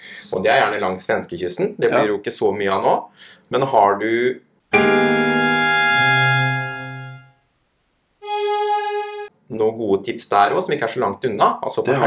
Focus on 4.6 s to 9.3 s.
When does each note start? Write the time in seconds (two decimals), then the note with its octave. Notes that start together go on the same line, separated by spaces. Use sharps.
4.73 D#3 G#3 A#3 B3 G4 F5 G#5 D7
5.94 C3
8.21 G#4 G#5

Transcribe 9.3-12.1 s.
noen gode tips der òg, som ikke er så langt unna? Altså for jeg.